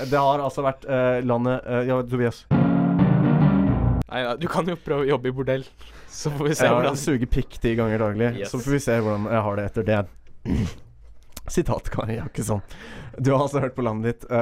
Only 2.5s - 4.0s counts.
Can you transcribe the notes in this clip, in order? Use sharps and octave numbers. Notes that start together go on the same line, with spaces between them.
C#3 F3 A#3 C#4
C3 D#3 F#3 D4
D3 D#3 F#3 A#3
D2 D3 G3 C#4
A#1 F2 B2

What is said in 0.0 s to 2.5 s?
Det har altså vært eh, landet eh, Ja, Tobias.